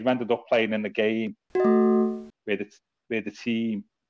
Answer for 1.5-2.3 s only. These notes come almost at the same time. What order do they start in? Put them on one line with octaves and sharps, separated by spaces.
F#4 D#5 A3